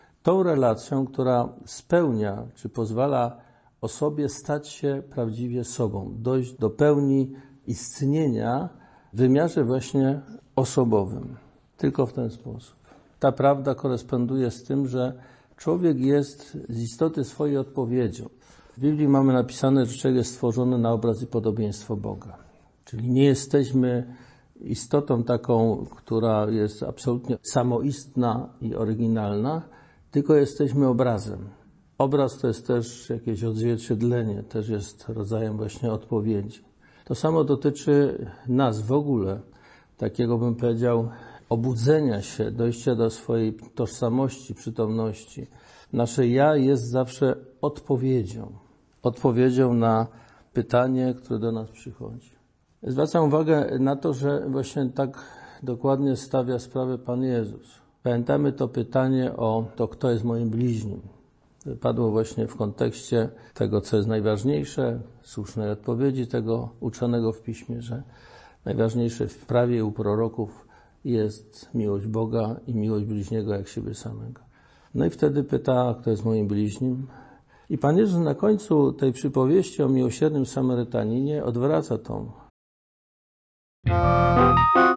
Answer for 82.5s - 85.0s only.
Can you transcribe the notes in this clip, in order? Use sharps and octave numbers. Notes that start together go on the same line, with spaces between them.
F2 A2 F3
E1 D5
B3 F4 G4 D#6
A#5
C4 F4 F#4